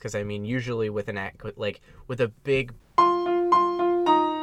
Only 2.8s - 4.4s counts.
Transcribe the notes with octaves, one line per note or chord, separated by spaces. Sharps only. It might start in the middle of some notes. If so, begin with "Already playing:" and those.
F4 C6
F4
F4 C6
F4
D#4 A#5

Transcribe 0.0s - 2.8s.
because I mean usually with an ac- like with a big